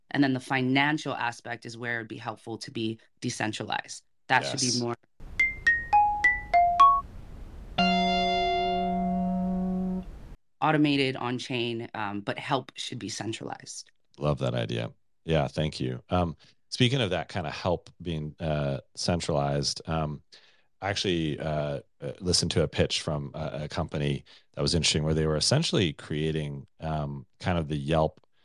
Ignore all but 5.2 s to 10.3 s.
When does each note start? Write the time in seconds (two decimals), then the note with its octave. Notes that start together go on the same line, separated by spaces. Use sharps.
5.40 C7
5.67 A#6
5.93 G#5
6.24 B6
6.54 F5
6.80 C#6
7.79 F#3 F5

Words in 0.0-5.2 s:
And then the financial aspect is where it'd be helpful to be decentralized. That yes. should be more